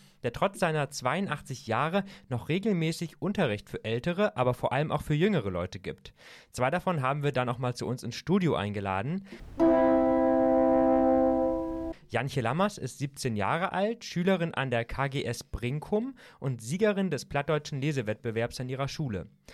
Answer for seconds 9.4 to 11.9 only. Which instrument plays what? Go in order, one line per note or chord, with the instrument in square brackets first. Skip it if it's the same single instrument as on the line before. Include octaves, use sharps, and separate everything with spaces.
[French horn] C4 [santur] E4